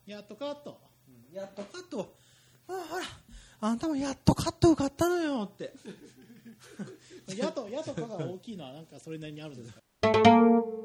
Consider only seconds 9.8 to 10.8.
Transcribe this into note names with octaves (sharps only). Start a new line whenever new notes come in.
A3
A3
A#3